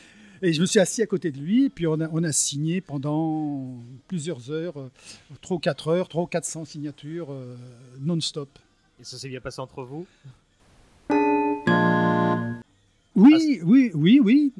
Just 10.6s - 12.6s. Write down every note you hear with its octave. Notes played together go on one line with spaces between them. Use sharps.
C#4 D4 G#4 A5
A#2 F3 G#3 D4 F4 G#6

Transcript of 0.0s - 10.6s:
Et je me suis assis à côté de lui, et puis on a, on a signé pendant plusieurs heures, ou quatre heures, trois ou 400 signatures non-stop. Et ça s'est bien passé entre vous?